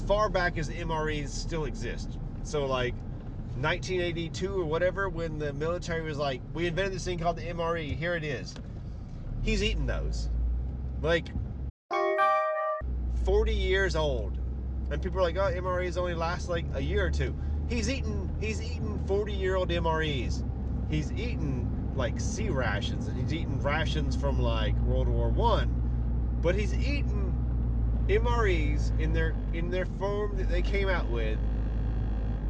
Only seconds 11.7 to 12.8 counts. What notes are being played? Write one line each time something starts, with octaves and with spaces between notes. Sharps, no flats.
F4 G4 D#5 C#6
G5 D6
D5